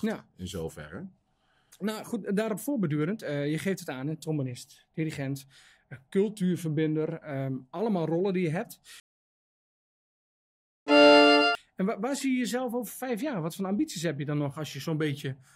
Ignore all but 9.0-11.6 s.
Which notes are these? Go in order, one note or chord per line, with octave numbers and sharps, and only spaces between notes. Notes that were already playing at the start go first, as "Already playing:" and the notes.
D4 A4 F5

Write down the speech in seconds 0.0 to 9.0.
Ja. In zoverre. Nou goed, daarop voorbedurend. Uh, je geeft het aan, een trombonist, dirigent, cultuurverbinder. Um, allemaal rollen die je hebt.